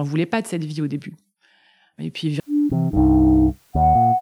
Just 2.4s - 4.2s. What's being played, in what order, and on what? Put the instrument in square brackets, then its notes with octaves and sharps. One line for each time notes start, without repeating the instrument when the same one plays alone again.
[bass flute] D4
[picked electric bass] C3 [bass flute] E3
[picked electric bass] C2 G2 [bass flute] D#4
[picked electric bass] D#2 [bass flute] F#5
[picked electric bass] A#2